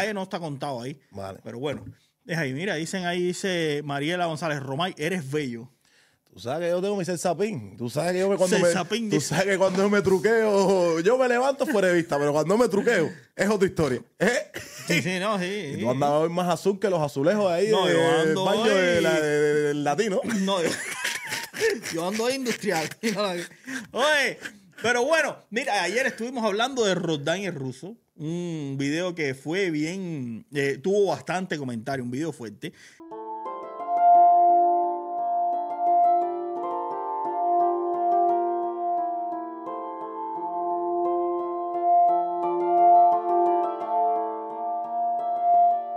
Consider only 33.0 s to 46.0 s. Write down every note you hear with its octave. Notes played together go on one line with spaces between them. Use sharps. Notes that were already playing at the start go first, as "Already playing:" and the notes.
Already playing: E4
A3
G3 C5
E5
D4 F5
F5
F4 F5
D4
A#3
A#3
D4 E5
F5
F4 F5
E5
G3 D5
D4 A#4
C5
A#4
D4 G4
D4 F4
A#3 G4
A#3 F4
G4
A#3 A#4
A#3
E4
E4
A3 C5
A3
F3
F4
A3 C5
F4 E5
F4 F5
F3 E5
F3 D5
F5
A3 F5
E5
A3 F4
G4
E4 D5
E5
A3 F5
E4
A#3
A#3
A#3 E5
F5
A#3 E5
D5